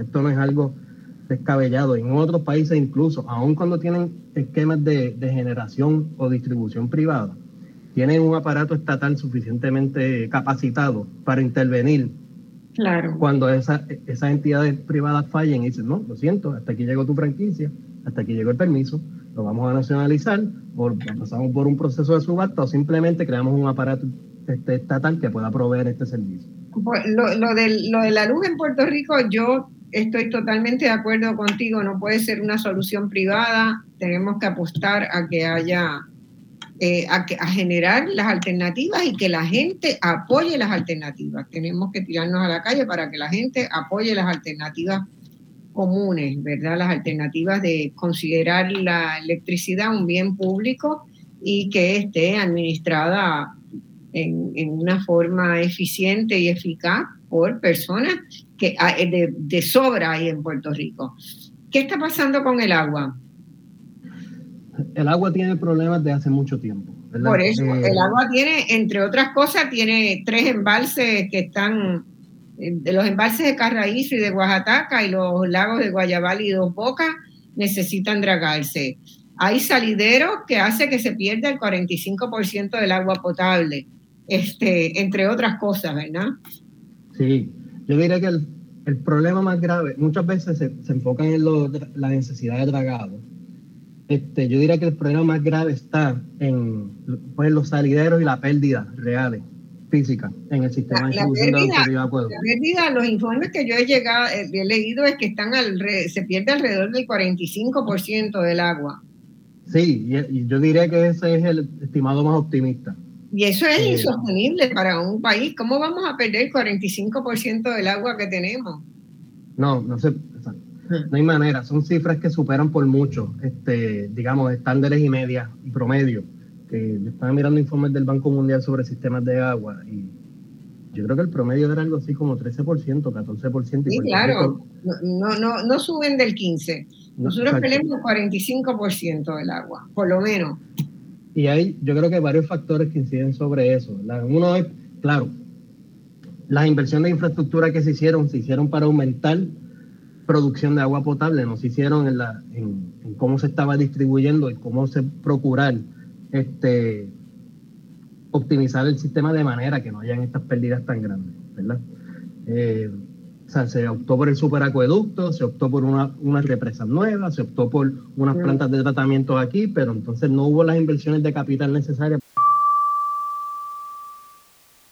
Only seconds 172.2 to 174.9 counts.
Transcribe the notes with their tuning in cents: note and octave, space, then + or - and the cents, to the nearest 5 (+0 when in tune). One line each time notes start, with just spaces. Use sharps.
D6 -15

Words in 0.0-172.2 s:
esto no es algo descabellado. En otros países incluso, aun cuando tienen esquemas de, generación o distribución privada, tienen un aparato estatal suficientemente capacitado para intervenir Claro. Cuando esas entidades privadas fallen y dicen, no, lo siento, hasta aquí llegó tu franquicia, hasta aquí llegó el permiso, lo vamos a nacionalizar, o pasamos por un proceso de subasta o simplemente creamos un aparato este, estatal que pueda proveer este servicio. Pues, lo, lo, de, lo de la luz en Puerto Rico, yo estoy totalmente de acuerdo contigo, no puede ser una solución privada, tenemos que apostar a que haya, eh, a, a generar las alternativas y que la gente apoye las alternativas. Tenemos que tirarnos a la calle para que la gente apoye las alternativas comunes, ¿verdad? Las alternativas de considerar la electricidad un bien público y que esté administrada en, una forma eficiente y eficaz por personas que ah, de, de sobra hay en Puerto Rico. ¿Qué está pasando con el agua? El agua tiene problemas de hace mucho tiempo. Por eso, eh, el agua tiene, entre otras cosas, tiene tres embalses que están, eh, de los embalses de Carraízo y de Oaxaca y los lagos de Guayabal y Dos Bocas necesitan dragarse. Hay salideros que hace que se pierda el 45% del agua potable este, entre otras cosas, ¿verdad? Sí, yo diría que el, problema más grave, muchas veces se, enfocan en la necesidad de dragado. Este, yo diría que el problema más grave está en pues, los salideros y la pérdida reales física en el sistema de distribución de autoridad La pérdida, los informes que yo he llegado, eh, he leído es que están al, se pierde alrededor del 45% del agua. Sí, y, yo diría que ese es el estimado más optimista. Y eso es insostenible para un país. ¿Cómo vamos a perder el 45% del agua que tenemos? No, no sé, no hay manera. Son cifras que superan por mucho, este, digamos, estándares y media y promedio. Que yo estaba mirando informes del Banco Mundial sobre sistemas de agua y yo creo que el promedio era algo así como 13%, 14%. Sí, claro, no, no, no suben del 15%. Nosotros tenemos el 45% del agua, por lo menos. Y hay, yo creo que hay varios factores que inciden sobre eso. Uno es, claro, las inversiones de infraestructura que se hicieron, se hicieron para aumentar producción de agua potable, no se hicieron en, la, en, cómo se estaba distribuyendo y cómo se procurar este, optimizar el sistema de manera que no hayan estas pérdidas tan grandes, ¿verdad? Eh, o sea, se optó por el superacueducto, se optó por una, unas represas nuevas, se optó por unas plantas de tratamiento aquí, pero entonces no hubo las inversiones de capital necesarias